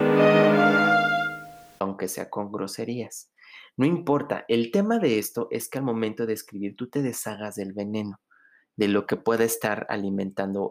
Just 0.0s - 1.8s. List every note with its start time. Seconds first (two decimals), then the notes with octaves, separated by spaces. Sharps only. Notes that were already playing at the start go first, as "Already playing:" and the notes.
Already playing: D#3 G#3 B3 D4
0.17 D#5
0.55 F5